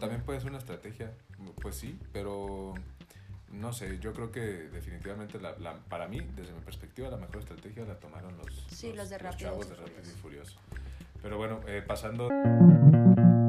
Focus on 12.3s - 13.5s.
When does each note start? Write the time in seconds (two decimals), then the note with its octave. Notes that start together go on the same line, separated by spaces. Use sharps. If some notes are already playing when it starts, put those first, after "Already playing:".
Already playing: C#4
12.45 A#2
12.60 F3
12.68 A#2 D#3
12.82 C#3
12.87 D#3
12.93 A#2
13.06 F#3
13.17 A#2
13.24 F3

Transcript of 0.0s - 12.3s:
también puede ser una estrategia, pues sí, pero no sé, yo creo que definitivamente la, la, para mí, desde mi perspectiva, la mejor estrategia la tomaron los, sí, los, de chavos de Rápido y Furioso. Pero bueno, eh, pasando